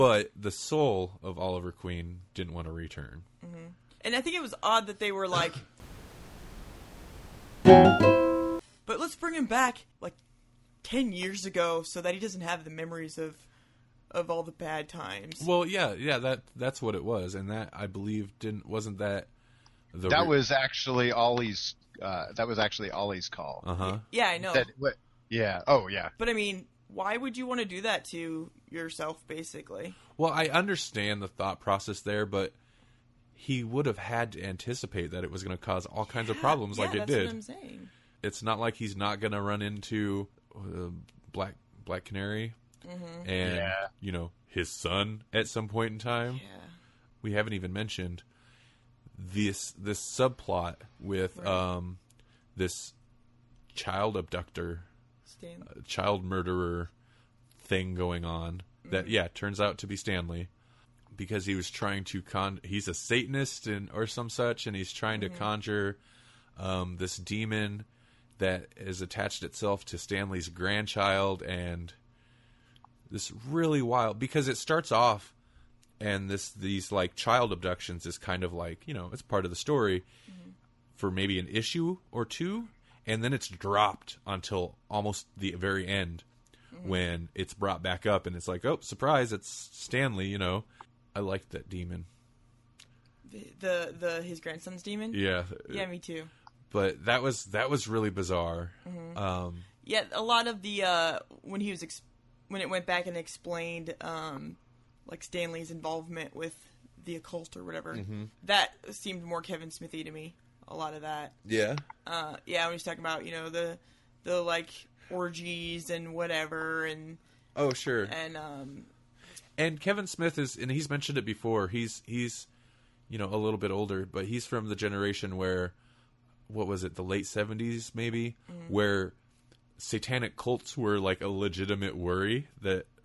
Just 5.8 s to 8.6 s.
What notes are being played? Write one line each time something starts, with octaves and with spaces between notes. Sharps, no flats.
E2 F#3 F#4 C#5 G5 G#5
F5
E4 C5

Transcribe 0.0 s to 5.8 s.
But the soul of Oliver Queen didn't want to return. Mm-hmm. and I think it was odd that they were like,